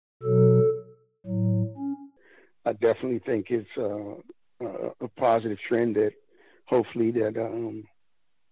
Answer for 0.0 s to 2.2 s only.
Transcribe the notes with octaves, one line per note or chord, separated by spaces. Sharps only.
B2 F#3 A4
A2 F#3
C#4